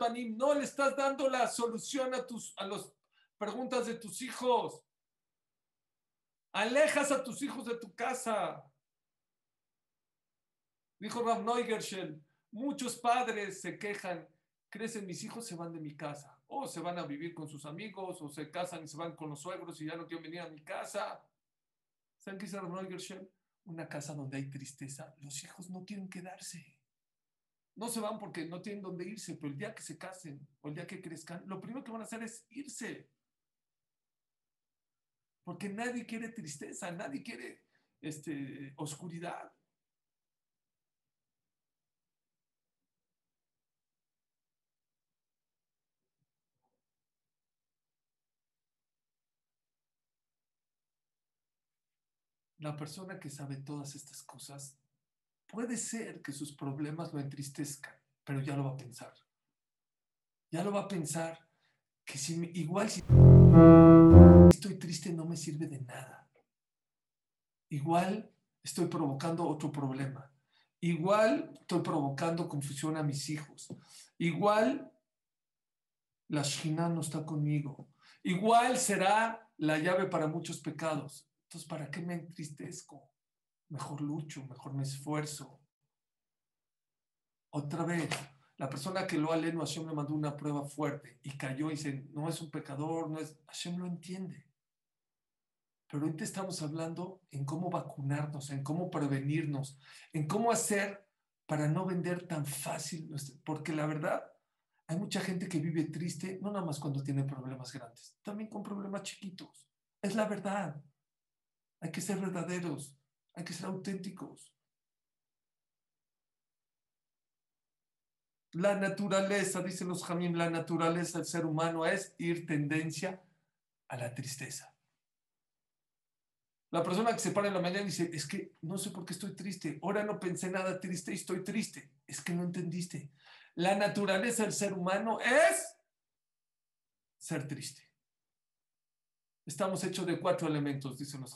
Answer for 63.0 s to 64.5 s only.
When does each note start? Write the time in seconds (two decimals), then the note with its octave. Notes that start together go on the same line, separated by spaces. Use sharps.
63.12 F1
63.56 E3
64.11 F2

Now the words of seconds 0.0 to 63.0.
Panim, no le estás dando la solución a, tus, a las preguntas de tus hijos. Alejas a tus hijos de tu casa. Dijo Rav Neugershel, muchos padres se quejan, crecen mis hijos, se van de mi casa. O se van a vivir con sus amigos, o se casan y se van con los suegros y ya no quieren venir a mi casa. ¿Saben qué dice Rav Neugershel? Una casa donde hay tristeza, los hijos no quieren quedarse. No se van porque no tienen dónde irse, pero el día que se casen o el día que crezcan, lo primero que van a hacer es irse. Porque nadie quiere tristeza, nadie quiere este, oscuridad. La persona que sabe todas estas cosas, puede ser que sus problemas lo entristezcan, pero ya lo va a pensar. Ya lo va a pensar que si, igual si